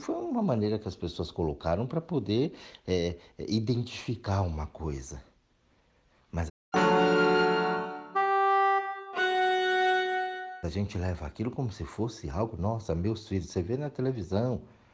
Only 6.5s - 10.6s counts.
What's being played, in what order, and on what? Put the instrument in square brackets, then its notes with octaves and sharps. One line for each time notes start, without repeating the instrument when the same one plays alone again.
[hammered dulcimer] D3 A3 [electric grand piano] F3 F#3 [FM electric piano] F#4 F#5 [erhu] F6
[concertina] G4
[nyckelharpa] F#4 F#5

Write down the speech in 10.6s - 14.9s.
a gente leva aquilo como se fosse algo, nossa, meus filhos, você vê na televisão,